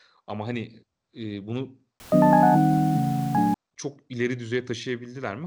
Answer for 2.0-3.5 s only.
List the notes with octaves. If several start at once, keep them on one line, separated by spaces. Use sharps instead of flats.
D#3 F#3 B3 D4 D#5
A5
G#5
F#5
D#3 G3 C4 D#4
C#3 E3 A3 C#4
A#2 F#3 A3 D4 G#5